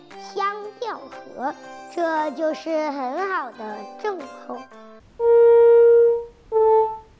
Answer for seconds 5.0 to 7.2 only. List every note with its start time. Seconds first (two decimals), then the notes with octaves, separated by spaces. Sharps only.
5.21 A#4
6.52 A4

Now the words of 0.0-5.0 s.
相调和，这就是很好的症候。”